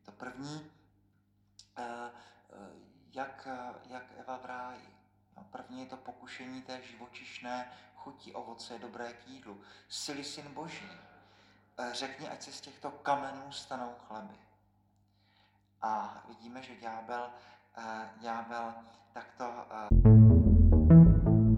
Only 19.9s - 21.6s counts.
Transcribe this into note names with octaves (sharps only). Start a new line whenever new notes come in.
F1
A2
E2
E1
D#2
E3
G#1
A2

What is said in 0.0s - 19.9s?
To první, eh, eh, jak, jak Eva v ráji. No, první je to pokušení té živočišné chuti ovoce dobré k jídlu. Sily syn boží, eh, řekni, ať se z těchto kamenů stanou chleby. A vidíme, že ďábel, ďábel takto